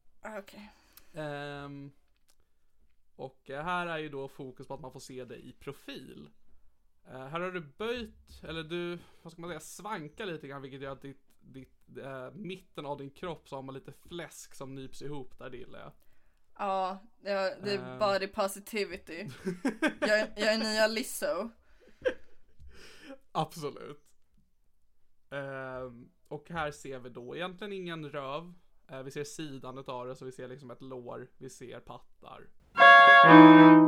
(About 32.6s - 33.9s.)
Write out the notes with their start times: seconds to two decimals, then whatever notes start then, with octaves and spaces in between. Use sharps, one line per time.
32.77 C#5 F5
33.25 E3 D#4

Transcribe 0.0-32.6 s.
Ah, Okej. Och eh, här är ju då fokus på att man får se det i profil. Eh, här har du böjt, eller du, vad ska man säga, svankar lite grann vilket gör att ditt, ditt eh, mitten av din kropp så har man lite fläsk som nyps ihop där det gillar jag. Ja, det är Eh. body positivity. Jag, är- jag är nya Lizzo. Absolut. Ehm, och här ser vi då egentligen ingen röv. Eh, vi ser sidan av det, så vi ser liksom ett lår, vi ser pattar.